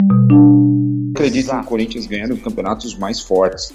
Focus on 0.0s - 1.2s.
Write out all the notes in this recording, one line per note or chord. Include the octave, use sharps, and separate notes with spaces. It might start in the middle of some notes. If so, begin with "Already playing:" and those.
Already playing: G3
B2
D4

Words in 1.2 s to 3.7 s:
acredito no Corinthians ganhando campeonatos mais fortes.